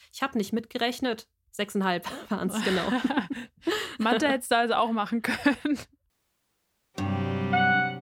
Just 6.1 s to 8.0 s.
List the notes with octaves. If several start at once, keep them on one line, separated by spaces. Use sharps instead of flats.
G2 C3 F#3 G3
F#5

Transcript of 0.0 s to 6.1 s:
Ich habe nicht mitgerechnet. Sechseinhalb waren es genau. Mathe hättest du also auch machen können.